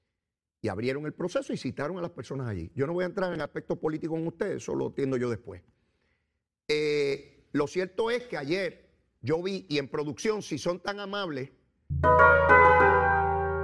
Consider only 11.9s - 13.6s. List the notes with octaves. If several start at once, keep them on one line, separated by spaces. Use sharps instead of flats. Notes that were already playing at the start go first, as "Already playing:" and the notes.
Already playing: E2 C#3 E3
B4 D#5
A#4 C#5
G#4 B4
G#4 B4
G4 A#4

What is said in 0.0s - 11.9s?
Y abrieron el proceso y citaron a las personas allí. Yo no voy a entrar en aspectos políticos con ustedes, eso lo entiendo yo después. Eh, lo cierto es que ayer yo vi, y en producción, si son tan amables,